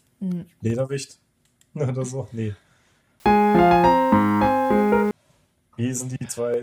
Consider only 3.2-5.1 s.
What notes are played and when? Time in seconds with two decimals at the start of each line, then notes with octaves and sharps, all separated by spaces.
3.26 G#3 G#5
3.54 F3 F5
3.71 G#5
3.84 C4 A#5
4.12 G#2
4.41 C4 G#5
4.70 G#3
4.92 A#4